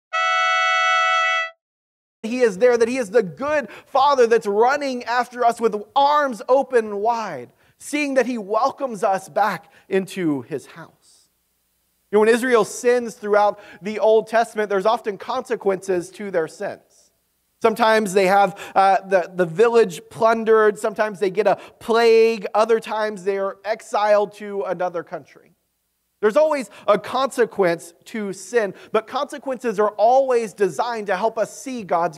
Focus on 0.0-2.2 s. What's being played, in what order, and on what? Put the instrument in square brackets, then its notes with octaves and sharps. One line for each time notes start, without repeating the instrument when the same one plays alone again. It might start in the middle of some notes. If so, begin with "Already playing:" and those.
[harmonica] E5 F#5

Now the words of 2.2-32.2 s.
He is there, that He is the good Father that's running after us with arms open wide, seeing that he welcomes us back into his house. You know, when Israel sins throughout the Old Testament, there's often consequences to their sins. Sometimes they have uh, the, the village plundered, sometimes they get a plague, other times they are exiled to another country. There's always a consequence to sin, but consequences are always designed to help us see God's